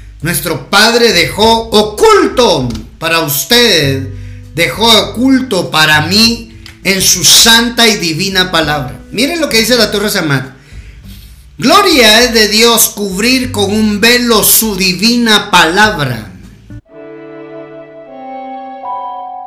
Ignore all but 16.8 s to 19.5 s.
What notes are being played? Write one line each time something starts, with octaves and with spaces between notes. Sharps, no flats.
D3 E4 E5
C4 C#5
F#5 G5 B5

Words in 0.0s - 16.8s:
nuestro Padre, dejó oculto para usted, dejó oculto para mí en su santa y divina palabra. Miren lo que dice la Torre Amat. Gloria es de Dios cubrir con un velo su divina palabra.